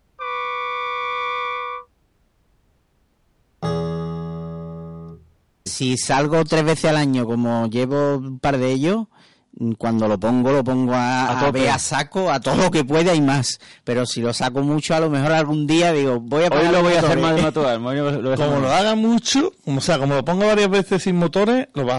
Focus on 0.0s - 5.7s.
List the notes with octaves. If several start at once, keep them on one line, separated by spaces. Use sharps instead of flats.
B4 C#6 D6
E2 G#4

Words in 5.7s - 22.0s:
Si salgo tres veces al año, como llevo un par de ellos, cuando lo pongo, lo pongo a, A a, tope. ver a saco, a todo lo que pueda y más. Pero si lo saco mucho, a lo mejor algún día digo, voy a Hoy poner lo voy a hacer más de natural. lo Como más. lo haga mucho, o sea, como lo ponga varias veces sin motores, lo vas a